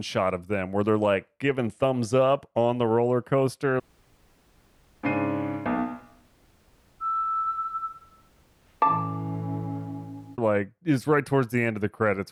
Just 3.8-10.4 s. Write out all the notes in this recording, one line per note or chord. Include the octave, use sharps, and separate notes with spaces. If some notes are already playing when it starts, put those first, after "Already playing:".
G#2 C#3 D4 C7 D#7
B1
E6
A2 E3 C#4 A5 D6